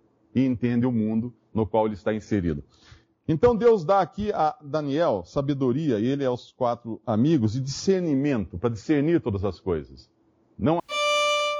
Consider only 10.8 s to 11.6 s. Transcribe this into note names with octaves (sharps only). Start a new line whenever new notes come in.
D5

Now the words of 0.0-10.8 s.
E entende o mundo no qual ele está inserido. Então Deus dá aqui a Daniel sabedoria, ele aos quatro amigos, e discernimento, para discernir todas as coisas. Não